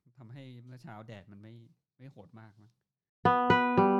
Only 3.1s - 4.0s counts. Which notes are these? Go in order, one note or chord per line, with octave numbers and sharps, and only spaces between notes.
B3
B4
G3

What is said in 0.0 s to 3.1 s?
ทำให้เมื่อเช้าแดดมันไม่ไม่โหดมากมั้ง